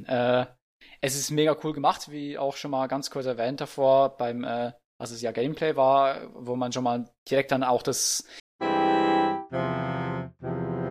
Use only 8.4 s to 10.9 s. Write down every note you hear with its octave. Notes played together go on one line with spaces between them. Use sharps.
G2 E3 G#3 C4 E4 G4
E2 C3 F3
E2 C3 F3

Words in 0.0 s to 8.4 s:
Äh, es ist mega cool gemacht, wie auch schon mal ganz kurz erwähnt davor beim, äh, also es ja Gameplay war, wo man schon mal direkt dann auch das